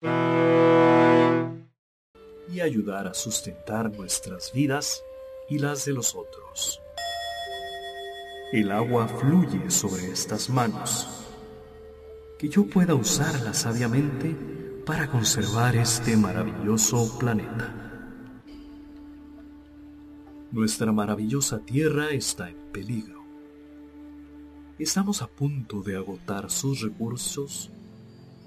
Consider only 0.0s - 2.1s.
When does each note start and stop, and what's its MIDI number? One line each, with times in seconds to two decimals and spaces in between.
0.04 1.65 47
0.04 1.65 52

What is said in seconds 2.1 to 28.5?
y ayudar a sustentar nuestras vidas y las de los otros. El agua fluye sobre estas manos que yo pueda usarla sabiamente para conservar este maravilloso planeta. Nuestra maravillosa Tierra está en peligro. Estamos a punto de agotar sus recursos.